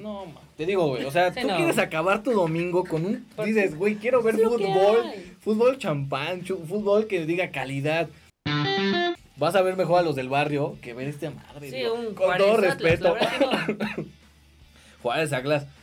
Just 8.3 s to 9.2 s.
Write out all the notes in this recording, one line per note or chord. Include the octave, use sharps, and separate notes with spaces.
D3
G4
G3
F4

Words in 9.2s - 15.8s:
Vas a ver mejor a los del barrio que ver este madre. Sí, digo, un con Juárez todo Atlas, respeto. no. Juárez Atlas.